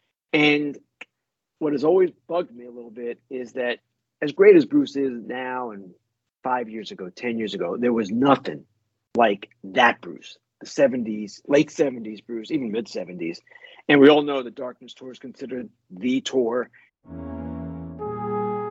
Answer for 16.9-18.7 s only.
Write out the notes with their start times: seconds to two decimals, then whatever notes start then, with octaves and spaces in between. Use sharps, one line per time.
17.06 E2 E3 A#3 C#4
17.99 A#2 G3 A#3 G#4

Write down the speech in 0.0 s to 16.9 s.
And what has always bugged me a little bit is that as great as Bruce is now and five years ago, 10 years ago, there was nothing like that Bruce, the 70s, late 70s Bruce, even mid 70s. And we all know the Darkness Tour is considered the tour.